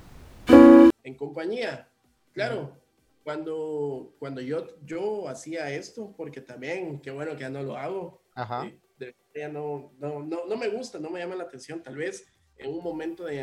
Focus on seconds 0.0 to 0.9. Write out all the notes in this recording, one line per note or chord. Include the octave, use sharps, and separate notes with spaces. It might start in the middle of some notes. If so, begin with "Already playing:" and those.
B3 C#4 E4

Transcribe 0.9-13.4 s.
en compañía. Claro, cuando, cuando yo, yo hacía esto, porque también, qué bueno que ya no lo hago. Ajá. Eh, no, no, no, me gusta, no me llama la atención. Tal vez en un momento de